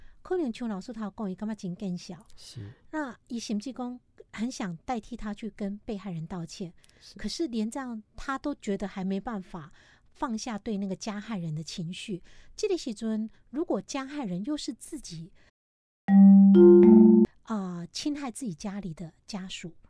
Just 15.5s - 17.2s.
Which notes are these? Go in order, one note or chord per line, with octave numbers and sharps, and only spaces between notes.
G3
F4
A3